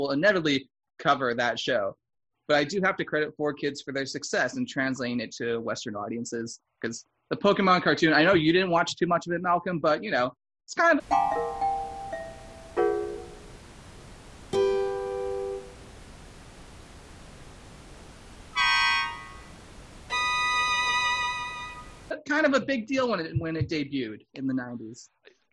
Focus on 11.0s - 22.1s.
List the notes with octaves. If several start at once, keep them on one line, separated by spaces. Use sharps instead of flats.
F5 G5 G#5 A#5 C6 D6
A#4 E5
G5
E5
F4 G#4 A#4 C#5 F#5
G4 B4
G5 A#5 B5 C#6 D#6
B5 D#6